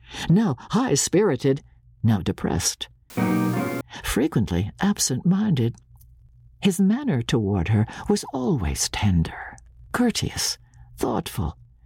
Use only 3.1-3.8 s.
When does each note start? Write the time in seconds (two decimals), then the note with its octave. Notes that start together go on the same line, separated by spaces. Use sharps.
3.17 B2 F#3 A#3 D#4 G4
3.53 B2 G#3 C#4 F4